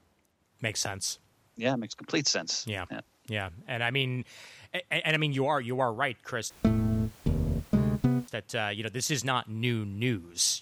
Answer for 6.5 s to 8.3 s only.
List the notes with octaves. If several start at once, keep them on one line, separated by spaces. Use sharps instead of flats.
E1 A2 A3
F1 D#2
D2 C3 G3 G#3
C3 B3